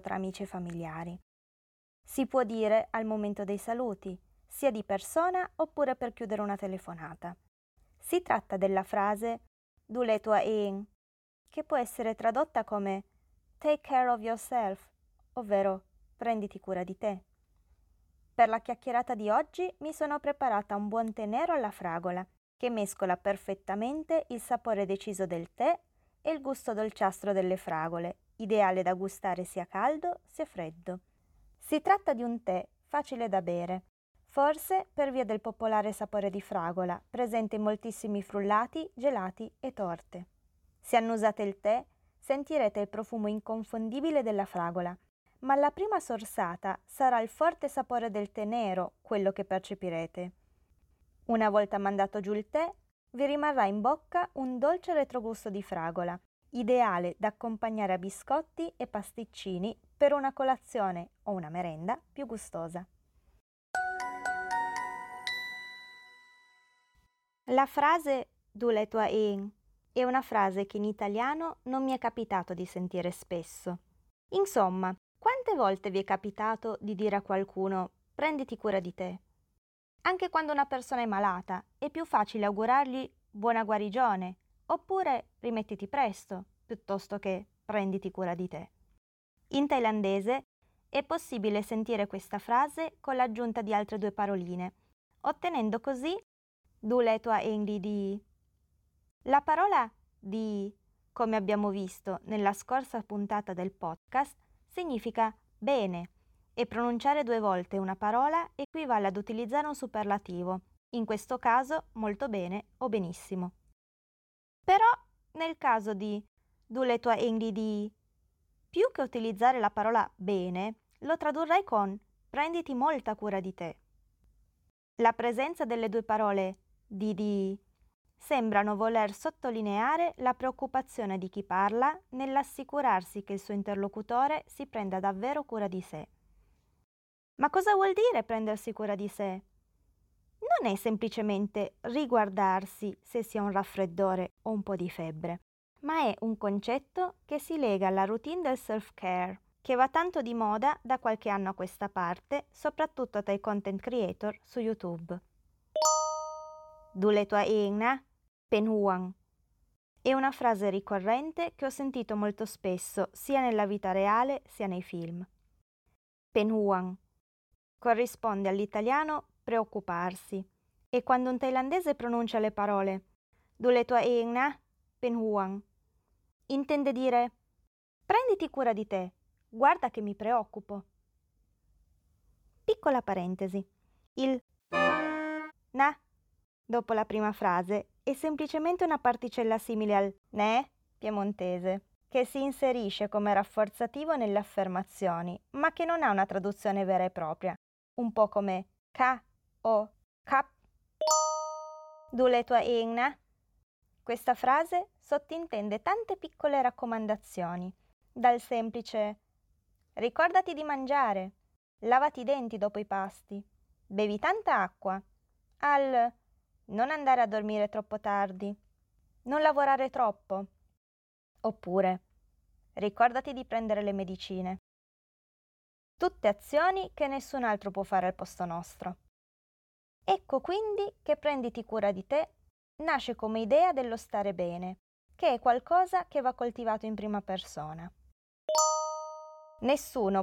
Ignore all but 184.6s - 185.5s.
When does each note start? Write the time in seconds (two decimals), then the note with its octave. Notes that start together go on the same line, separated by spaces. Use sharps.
184.73 F2 F3 F4 D5 D#6
184.89 D#4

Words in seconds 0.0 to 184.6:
tra amici e familiari. Si può dire al momento dei saluti, sia di persona oppure per chiudere una telefonata. Si tratta della frase Du le tua in, che può essere tradotta come Take care of yourself, ovvero prenditi cura di te. Per la chiacchierata di oggi mi sono preparata un buon tè nero alla fragola, che mescola perfettamente il sapore deciso del tè e il gusto dolciastro delle fragole, ideale da gustare sia caldo sia freddo. Si tratta di un tè facile da bere, forse per via del popolare sapore di fragola, presente in moltissimi frullati, gelati e torte. Se annusate il tè, sentirete il profumo inconfondibile della fragola, ma alla prima sorsata sarà il forte sapore del tè nero quello che percepirete. Una volta mandato giù il tè, vi rimarrà in bocca un dolce retrogusto di fragola, ideale da accompagnare a biscotti e pasticcini per una colazione o una merenda più gustosa. La frase du le tua in è una frase che in italiano non mi è capitato di sentire spesso. Insomma, quante volte vi è capitato di dire a qualcuno prenditi cura di te? Anche quando una persona è malata, è più facile augurargli buona guarigione oppure rimettiti presto piuttosto che prenditi cura di te. In thailandese è possibile sentire questa frase con l'aggiunta di altre due paroline, ottenendo così Dule tua engli di. La parola di, come abbiamo visto nella scorsa puntata del podcast, significa bene e pronunciare due volte una parola equivale ad utilizzare un superlativo, in questo caso molto bene o benissimo. Però nel caso di Dule tua engli di, più che utilizzare la parola bene, lo tradurrei con prenditi molta cura di te. La presenza delle due parole Didi sembrano voler sottolineare la preoccupazione di chi parla nell'assicurarsi che il suo interlocutore si prenda davvero cura di sé. Ma cosa vuol dire prendersi cura di sé? Non è semplicemente riguardarsi se si ha un raffreddore o un po' di febbre, ma è un concetto che si lega alla routine del self-care, che va tanto di moda da qualche anno a questa parte, soprattutto dai content creator su YouTube. Du le tua egna, pen huang. È una frase ricorrente che ho sentito molto spesso sia nella vita reale sia nei film. Pen huang corrisponde all'italiano preoccuparsi e quando un thailandese pronuncia le parole Du le tua egna, na pen huang intende dire prenditi cura di te, guarda che mi preoccupo. Piccola parentesi. Il